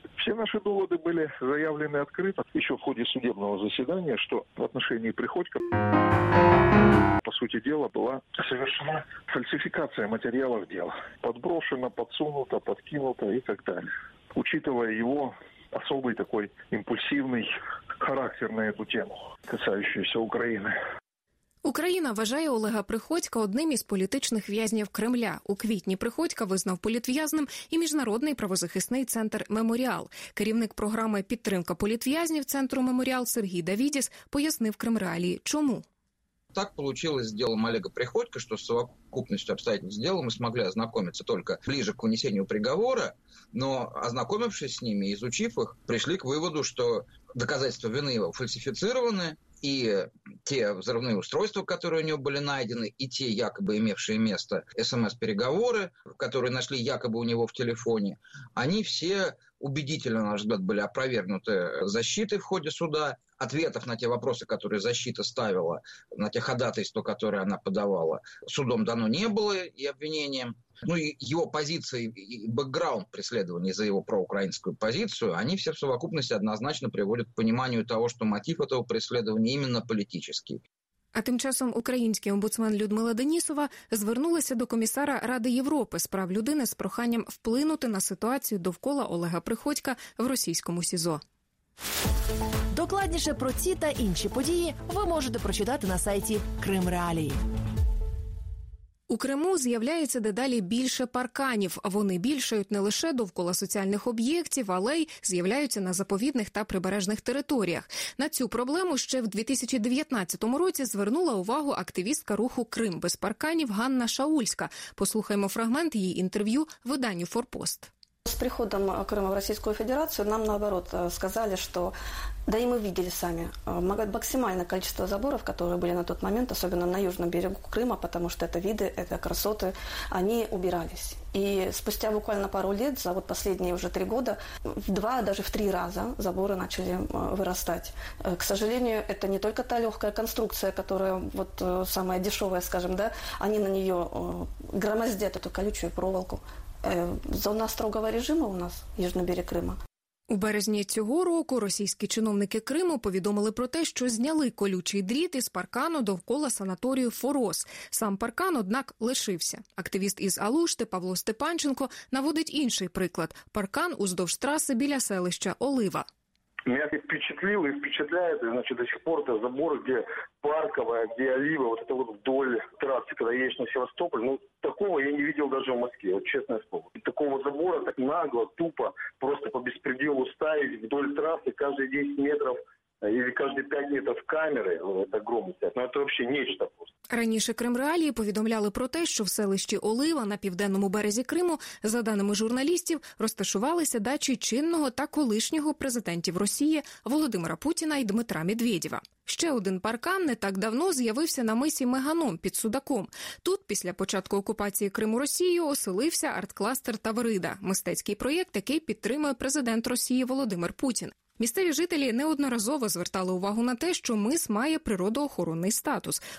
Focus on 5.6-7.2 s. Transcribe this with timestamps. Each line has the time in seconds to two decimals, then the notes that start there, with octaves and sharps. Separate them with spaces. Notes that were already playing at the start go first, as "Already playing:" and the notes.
Already playing: F4
5.72 G#2
5.93 F3 C4 D#4
6.11 G#1 F4
6.32 G2 F3
6.52 C2
6.72 A#2 G#3
6.91 G2 D#4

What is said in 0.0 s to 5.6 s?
Все наши доводы были заявлены открыто еще в ходе судебного заседания, что в отношении Приходько,